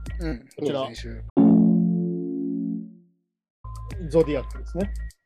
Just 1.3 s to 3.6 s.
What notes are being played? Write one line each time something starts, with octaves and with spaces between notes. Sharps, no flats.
F3 A3 C#4 F4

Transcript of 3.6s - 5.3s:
ゾディアックですね。